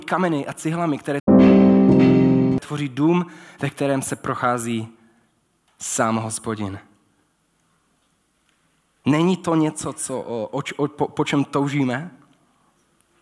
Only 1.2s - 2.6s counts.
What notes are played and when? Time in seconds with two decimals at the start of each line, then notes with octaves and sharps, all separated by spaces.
1.27 A2 G3 C4 D#4 G4
1.87 C3 F3 C4 D#4 G4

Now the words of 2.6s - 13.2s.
tvoří dům, ve kterém se prochází sám hospodin. Není to něco, co, o, o, po, po čem toužíme?